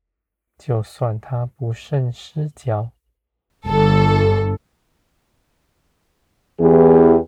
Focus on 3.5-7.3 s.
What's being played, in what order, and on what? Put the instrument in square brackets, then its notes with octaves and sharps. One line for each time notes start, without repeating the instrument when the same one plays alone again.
[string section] G1 A4
[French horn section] E2 E3 B3 G4 G#4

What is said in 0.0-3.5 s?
就算他不慎失脚，